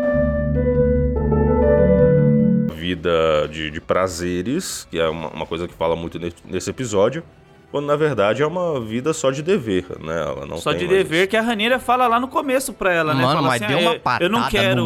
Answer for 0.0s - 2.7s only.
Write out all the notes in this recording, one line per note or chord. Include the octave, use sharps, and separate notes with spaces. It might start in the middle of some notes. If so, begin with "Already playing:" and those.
Already playing: B3 D5
D2
D2
B3 B4
D2
D2
D2 A4
B3 A4
B4
D2
D5
F#3 B4
D3
A3
F#3